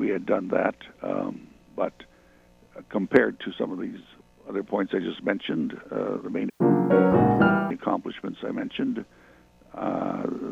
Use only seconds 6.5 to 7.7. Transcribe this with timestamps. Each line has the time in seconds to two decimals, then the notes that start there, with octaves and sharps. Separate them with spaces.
6.60 C#3 F3 F#3 A#3 D4
6.90 F#3 C#4 A#4 B4 C#5
7.11 A#1 G#2 C#3 F#4
7.39 E3 G3 F6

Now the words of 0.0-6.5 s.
we had done that, um, but compared to some of these other points I just mentioned, uh, the main